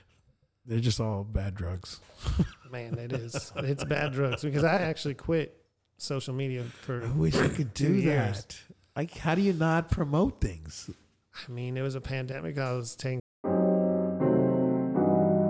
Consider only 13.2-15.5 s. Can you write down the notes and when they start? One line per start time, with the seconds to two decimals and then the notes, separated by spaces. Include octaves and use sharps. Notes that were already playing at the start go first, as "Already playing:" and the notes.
13.44 F#2 F#3 C4 D#4 G4
14.20 C3 D#3 F#3 A3 C4
14.94 G2 E3 G3 D#4 F#4